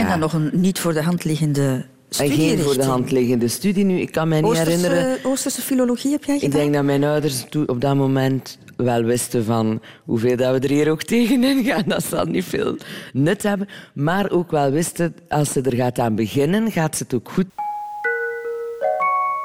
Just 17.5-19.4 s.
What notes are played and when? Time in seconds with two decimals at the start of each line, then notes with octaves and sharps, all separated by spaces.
17.58 G#5
18.04 A#4 F#6 B6
18.45 A#4
18.81 C#5 D#5 F#5
19.00 C#6 C#7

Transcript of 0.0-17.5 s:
En dan nog een niet voor de hand liggende. Geen voor de hand liggende studie nu. Ik kan mij niet herinneren... Oosterse, filologie heb jij Ik gedaan? denk dat mijn ouders toen op dat moment wel wisten van hoeveel dat we er hier ook tegenin gaan. Dat zal niet veel nut hebben. Maar ook wel wisten, als ze er gaat aan beginnen, gaat ze het ook goed